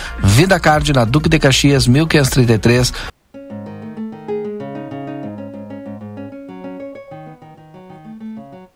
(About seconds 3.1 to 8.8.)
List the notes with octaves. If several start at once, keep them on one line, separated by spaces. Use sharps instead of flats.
C#4
G#2
D#3
A3
A3
D#3
G#4
G#3
C#3
D#4
C#3
D#4
G#2
C#4
G#2
C#4
G#2
G#2
C#4
C#4
F#3
C#4
C#5
C#5
D#3
B3
D#3
D#3
F#3
D#3
A3
A3
C#3
F#3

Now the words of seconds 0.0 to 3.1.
Vida Card na Duque de Caxias, 1533.